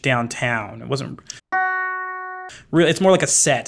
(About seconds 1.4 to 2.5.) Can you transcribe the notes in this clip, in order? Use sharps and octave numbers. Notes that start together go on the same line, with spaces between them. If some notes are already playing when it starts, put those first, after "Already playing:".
F#4